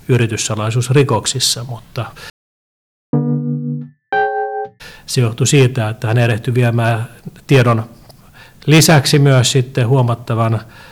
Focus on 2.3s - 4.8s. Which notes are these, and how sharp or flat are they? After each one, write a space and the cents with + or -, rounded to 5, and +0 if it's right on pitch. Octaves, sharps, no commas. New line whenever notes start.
D3 +0 B3 -45
G#4 +25 C#5 -15 G5 +0